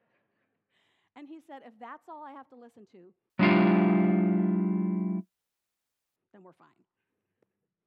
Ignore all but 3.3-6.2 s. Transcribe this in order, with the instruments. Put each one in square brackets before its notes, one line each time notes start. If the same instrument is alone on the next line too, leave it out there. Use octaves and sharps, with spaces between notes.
[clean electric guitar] F#3 G#3 D4 E4 F4 G4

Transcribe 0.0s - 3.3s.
and he said, If that's all I have to listen to,